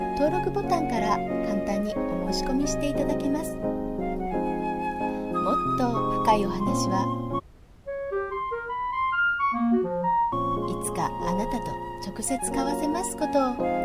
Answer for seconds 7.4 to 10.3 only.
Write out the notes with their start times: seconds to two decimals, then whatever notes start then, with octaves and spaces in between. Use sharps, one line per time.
7.87 C#5
8.11 G4
8.31 C6
8.51 A#4
8.69 B5
8.92 C6
9.12 F6
9.40 C#6
9.53 A#3
9.73 F#4
9.84 F3
10.03 A#5